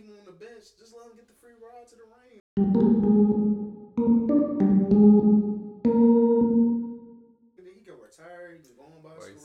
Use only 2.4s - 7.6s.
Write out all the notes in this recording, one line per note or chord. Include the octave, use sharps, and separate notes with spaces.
G3
A#3
G#3
G#3
A#3
D4
G3
G#3
A#3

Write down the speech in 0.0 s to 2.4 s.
him on the bench. Just let him get the free ride to the ring,